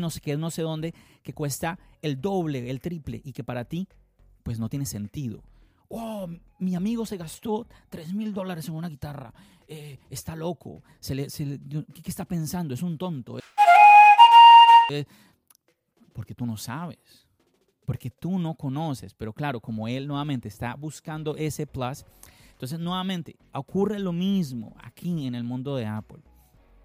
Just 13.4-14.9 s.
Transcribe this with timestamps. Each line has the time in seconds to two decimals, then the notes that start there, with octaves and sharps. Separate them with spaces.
13.58 G#5
13.66 F5
13.76 G#5
14.18 A#5
14.32 A#5
14.68 A#5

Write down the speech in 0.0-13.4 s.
no sé qué, no sé dónde, que cuesta el doble, el triple, y que para ti, pues no tiene sentido. Oh, mi amigo se gastó 3 mil dólares en una guitarra. Eh, está loco. Se le, ¿qué, está pensando? Es un tonto.